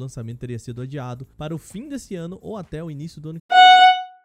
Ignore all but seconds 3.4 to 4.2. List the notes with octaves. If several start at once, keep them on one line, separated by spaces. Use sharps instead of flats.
F#5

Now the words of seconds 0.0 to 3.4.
lançamento teria sido adiado para o fim desse ano ou até o início do ano